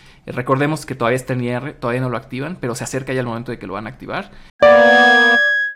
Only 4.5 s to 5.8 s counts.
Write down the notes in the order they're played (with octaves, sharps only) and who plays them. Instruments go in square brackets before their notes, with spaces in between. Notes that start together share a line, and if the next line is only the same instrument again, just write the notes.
[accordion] A#3 B3 [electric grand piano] D5 [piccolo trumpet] G#6